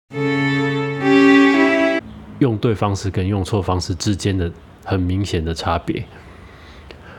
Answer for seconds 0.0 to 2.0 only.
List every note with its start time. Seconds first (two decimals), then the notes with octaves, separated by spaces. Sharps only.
0.14 C#3 A4
0.99 C#4 G4
1.57 E4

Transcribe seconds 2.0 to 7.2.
用对方式跟用错方式之间的很明显的差别。